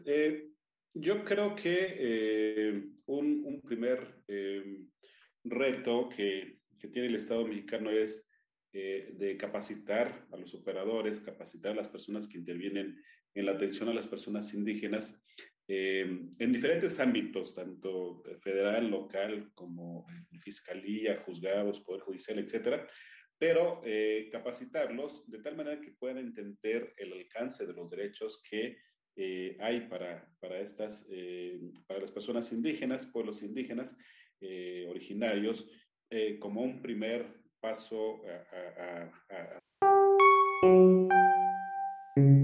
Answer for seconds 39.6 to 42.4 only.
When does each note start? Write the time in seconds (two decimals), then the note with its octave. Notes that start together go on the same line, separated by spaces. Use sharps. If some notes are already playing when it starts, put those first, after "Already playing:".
39.82 G4
40.20 C#6
40.63 F#3
41.10 G5
42.17 C#3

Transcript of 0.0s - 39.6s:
eh, yo creo que un, primer reto que, que, tiene el Estado mexicano es eh, de capacitar a los operadores, capacitar a las personas que intervienen en la atención a las personas indígenas eh, en diferentes ámbitos, tanto federal, local, como fiscalía, juzgados, poder judicial, etcétera, pero eh, capacitarlos de tal manera que puedan entender el alcance de los derechos que hay para, para, estas, para las personas indígenas, pueblos indígenas originarios, como un primer paso a,